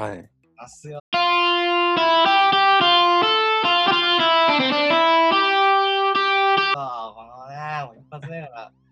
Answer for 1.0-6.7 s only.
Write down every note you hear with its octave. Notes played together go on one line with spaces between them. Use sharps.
F4
E4
G4
G4
F4
A4
F4
G4
F4
E4
D4
C4
D4
E4
G4
G4
G4